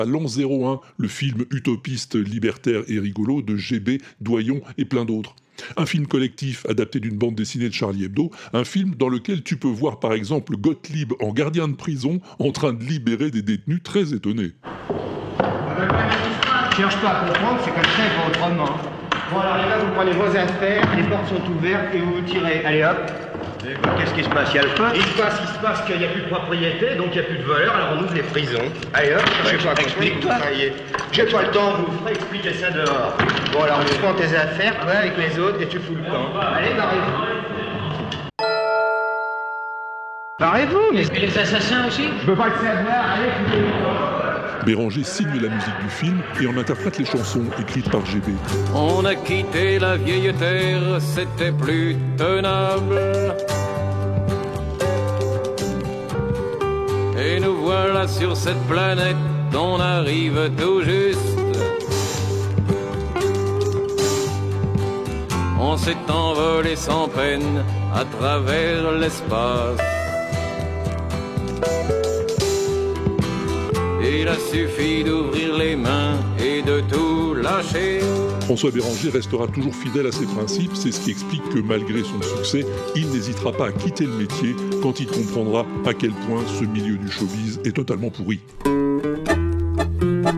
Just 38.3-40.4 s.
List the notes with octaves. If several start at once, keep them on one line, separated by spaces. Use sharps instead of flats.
A4 D5 E5 A5 F6